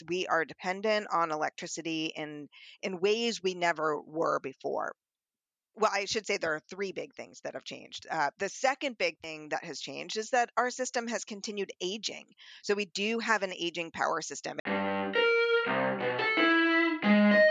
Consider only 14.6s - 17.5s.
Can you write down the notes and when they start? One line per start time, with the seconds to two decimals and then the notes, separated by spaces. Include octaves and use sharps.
14.67 G2
15.15 A#4
15.67 C2
16.00 B2
16.19 A4
16.37 E4
17.04 G#3
17.31 D#5